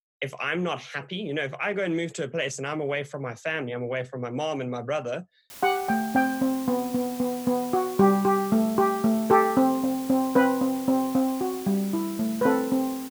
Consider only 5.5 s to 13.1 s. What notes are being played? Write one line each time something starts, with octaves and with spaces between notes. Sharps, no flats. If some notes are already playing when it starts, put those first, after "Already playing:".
G4 F#5
A3 G5
C4 G5
C4
B3
B3
B3
B3
F#4
G3 G4
G4
A3
G4
A3
G4 A4
C4
C4
C4
C4 B4
C4
C4
C4
F#4
G3
E4
A3
B4
C4 A4
C4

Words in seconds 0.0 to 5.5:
if I'm not happy, you know, if I go and move to a place and I'm away from my family, I'm away from my mom and my brother,